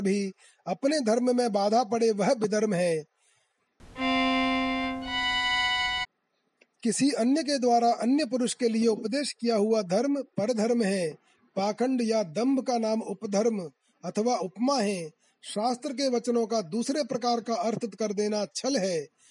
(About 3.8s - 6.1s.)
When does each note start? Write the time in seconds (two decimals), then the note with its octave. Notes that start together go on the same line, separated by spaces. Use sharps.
3.97 C4 F5
5.06 F#5 B5